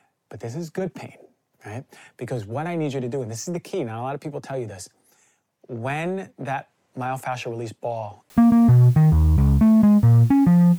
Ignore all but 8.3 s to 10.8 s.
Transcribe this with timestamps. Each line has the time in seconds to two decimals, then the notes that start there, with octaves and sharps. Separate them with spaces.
8.38 A#3
8.52 A#3
8.68 B2
8.96 D#3
9.12 D#2
9.38 C#2
9.61 A3
9.83 G#3
10.03 A#2
10.30 C#4
10.47 F3